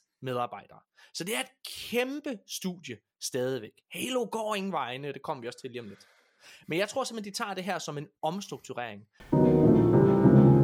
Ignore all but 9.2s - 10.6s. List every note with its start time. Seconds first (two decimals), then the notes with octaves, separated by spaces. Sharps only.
9.32 D#2 D#3 F#3 B3 D#4
9.63 A#1 A2 F3 A3
9.93 C3 E3 G3
10.23 D#2 C#3 F3 G#3 C4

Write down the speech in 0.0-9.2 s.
medarbejdere. Så det er et kæmpe studie stadigvæk. Halo går ingen vegne, det kommer vi også til lige om lidt. Men jeg tror simpelthen, de tager det her som en omstrukturering.